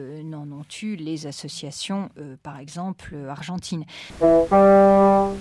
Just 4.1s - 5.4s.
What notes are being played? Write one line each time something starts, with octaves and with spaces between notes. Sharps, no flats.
E3
G3